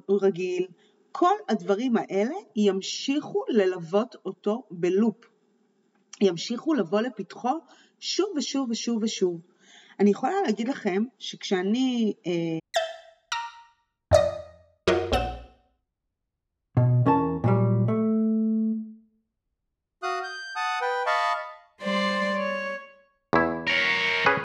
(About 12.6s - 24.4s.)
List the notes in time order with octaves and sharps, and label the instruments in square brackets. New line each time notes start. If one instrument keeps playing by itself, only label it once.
[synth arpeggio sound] E5 G6 A6 A#6
A#5 D6 E6 F6
F2 D5 D#5 A#6
F#2 F4 F#4 A#4 D#5
A#1 C4 F#5 E7
[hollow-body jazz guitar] B2
E2 C#4 A#4 A5
A#2 F#3 G3
A3
[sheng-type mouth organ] F#4 F5 D#6 F#6
G6
F#5 A5 D#6 F#6
B4 G5
D#5 F5 A5 B5 C#6
[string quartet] G3 C5 D5 C6
C#5
[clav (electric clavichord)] E2 E4
[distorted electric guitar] A#4 C#5
[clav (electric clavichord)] C#4 G#4 B4